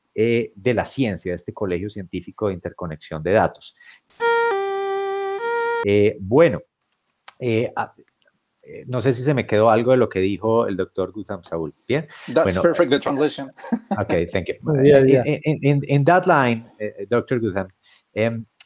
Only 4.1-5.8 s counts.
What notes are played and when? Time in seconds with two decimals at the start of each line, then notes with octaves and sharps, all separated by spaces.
4.21 A#4
4.51 G4
5.41 A#4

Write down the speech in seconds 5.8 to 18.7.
bueno, Eh, no sé si se me quedó algo de lo que dijo el doctor Gutam Saúl. Bien. That's bueno, perfect, the translation. okay, thank you. yeah, yeah. In, in, in that line, uh, Dr. Gutam, um,